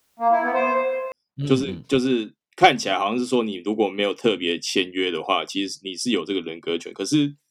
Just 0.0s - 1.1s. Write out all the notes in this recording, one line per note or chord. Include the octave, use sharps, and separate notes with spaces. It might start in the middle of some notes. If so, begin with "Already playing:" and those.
A#3
E4
B3
C5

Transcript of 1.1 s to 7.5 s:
就是就是看起来好像是说，你如果没有特别签约的话，其实你是有这个人格权。可是